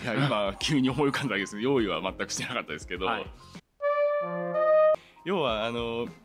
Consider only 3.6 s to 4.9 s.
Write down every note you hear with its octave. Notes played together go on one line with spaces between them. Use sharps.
D5
F3
D#5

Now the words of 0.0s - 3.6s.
いや、今、急に思い浮かんだわけです用意は全くしてなかったですけど、はい。